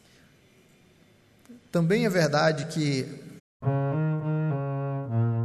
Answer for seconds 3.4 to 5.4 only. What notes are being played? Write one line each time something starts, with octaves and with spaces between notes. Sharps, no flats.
C#3
D#3
D#3
C#3
A#2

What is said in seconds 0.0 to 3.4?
também é verdade que